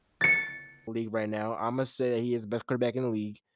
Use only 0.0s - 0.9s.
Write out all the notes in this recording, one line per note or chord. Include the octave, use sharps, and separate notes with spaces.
A6 C#7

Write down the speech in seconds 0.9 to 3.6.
league right now. I'm gonna say that he is the best quarterback in the league